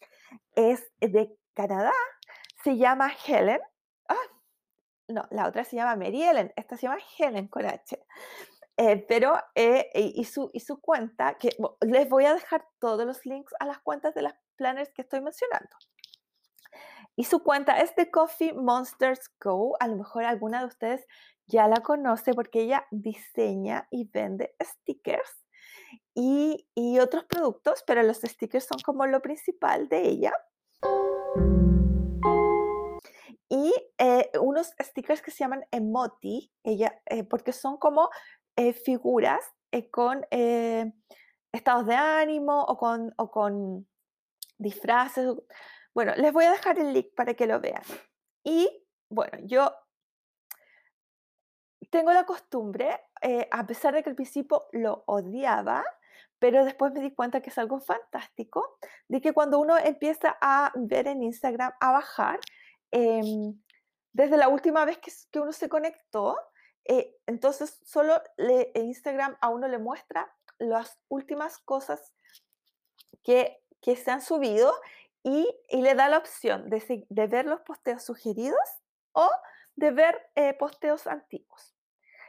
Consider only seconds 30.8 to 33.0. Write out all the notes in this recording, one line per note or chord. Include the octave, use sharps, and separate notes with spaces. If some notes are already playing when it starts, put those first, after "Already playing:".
G4 C5 C#5
C2 F3 G3
F4 G#4 C6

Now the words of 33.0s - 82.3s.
Y eh, unos stickers que se llaman emoti, ella, porque son como figuras eh, con eh, estados de ánimo o con, o con disfraces. Bueno, les voy a dejar el link para que lo vean. Y bueno, yo tengo la costumbre, eh, a pesar de que al principio lo odiaba, pero después me di cuenta que es algo fantástico, de que cuando uno empieza a ver en Instagram, a bajar, em, desde la última vez que, uno se conectó, eh, entonces, solo le, Instagram a uno le muestra las últimas cosas que, se han subido y, le da la opción de, de, ver los posteos sugeridos o de ver eh, posteos antiguos.